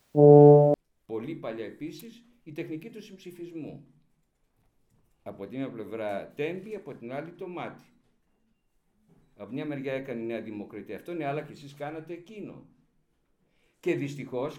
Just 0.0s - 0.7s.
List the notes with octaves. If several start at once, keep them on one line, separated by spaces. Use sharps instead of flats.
D3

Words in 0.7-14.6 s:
πολύ παλιά επίσης, η τεχνική του συμψηφισμού. Από την μια πλευρά τέμπη, από την άλλη το μάτι. Από μια μεριά έκανε η Νέα Δημοκρατία αυτό, ναι, αλλά και εσείς κάνατε εκείνο. Και δυστυχώς,